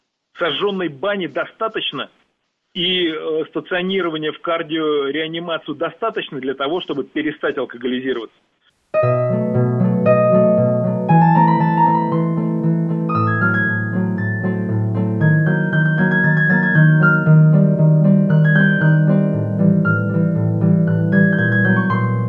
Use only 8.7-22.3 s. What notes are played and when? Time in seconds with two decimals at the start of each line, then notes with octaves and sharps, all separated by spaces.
8.94 D#5
9.02 B2 E5
9.29 F#3 A3
9.54 B2
9.80 F#3 A3
10.05 B2 D#5
10.32 F#3 A3
10.57 B2
10.84 F#3 A3
11.09 E3 G#5
11.21 A5
11.35 A3 C4 A#5
11.47 B5
11.59 E3 A5
11.77 A#5
11.85 A3 C4
11.94 B5
12.11 E3 C6
12.37 A3 C4
12.63 E3
12.88 A3 C4
13.09 D#6
13.14 A2 E6
13.27 G#6
13.41 F#3 A3 C4 F6
13.54 G#6
13.66 A2
13.92 F#3 A3 C4
14.17 A2 A6
14.43 F#3 A3 C4
14.69 A2
14.94 F#3 A3 C4
15.20 D#3 G#6
15.46 F#3 A#3 G6
15.72 D#3 G6
15.85 G6
15.97 F#3 A#3 G#6
16.11 G#6
16.24 D#3 A6
16.37 G#6
16.49 F#3 A#3 A6
16.63 G#6
16.75 D#3 G6
17.00 F#3 A#3 F6
17.26 D#3
17.52 G3 C4
17.78 D#3
18.04 G3 C4
18.29 D#3 F#6
18.44 G#6
18.55 G3 C4 G6
18.80 D#3 F#6
19.07 G3 C4
19.33 A2
19.58 E3 G3
19.84 A2 F6
20.09 E3 G3
20.35 A2
20.61 E3 G3
20.87 A2 F#6
21.12 E3 G3 G#6
21.32 G6
21.38 A#2 G#6
21.52 G#6
21.64 F#3 B3 G6
21.76 C#6
21.89 A#2 C6